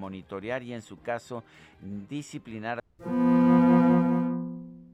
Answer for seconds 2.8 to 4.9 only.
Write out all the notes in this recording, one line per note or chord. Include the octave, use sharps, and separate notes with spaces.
F3 B3